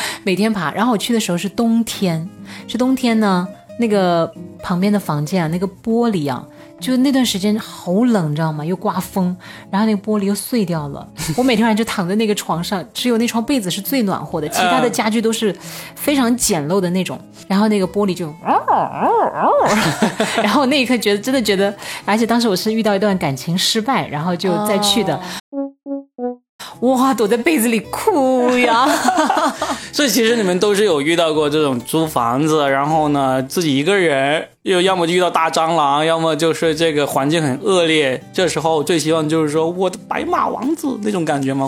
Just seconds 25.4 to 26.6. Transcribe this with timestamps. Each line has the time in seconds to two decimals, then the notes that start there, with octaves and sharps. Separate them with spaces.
25.53 C#4
25.87 C#4
26.19 B3